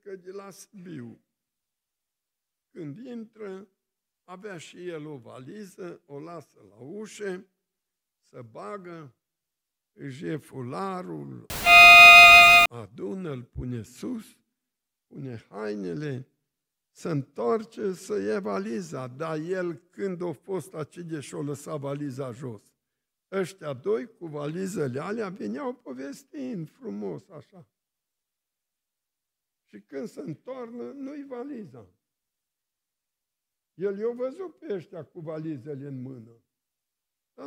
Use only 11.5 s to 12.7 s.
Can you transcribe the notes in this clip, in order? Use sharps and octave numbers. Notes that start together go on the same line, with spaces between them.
F5 D#6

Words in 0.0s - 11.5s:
că de la Sibiu. Când intră, avea și el o valiză, o lasă la ușă, să bagă, își e fularul,